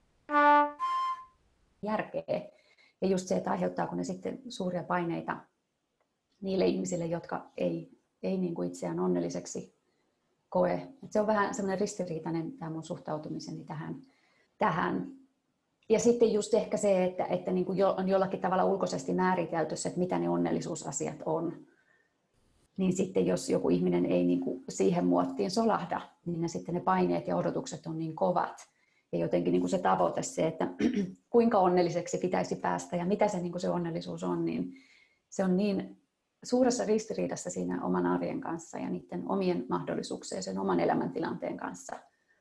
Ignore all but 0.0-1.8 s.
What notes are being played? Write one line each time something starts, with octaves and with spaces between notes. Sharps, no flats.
D4 A5
C6